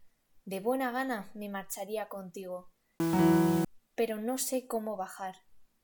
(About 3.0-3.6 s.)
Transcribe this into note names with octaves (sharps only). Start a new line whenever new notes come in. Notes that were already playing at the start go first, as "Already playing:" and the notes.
Already playing: E3
F#3
E3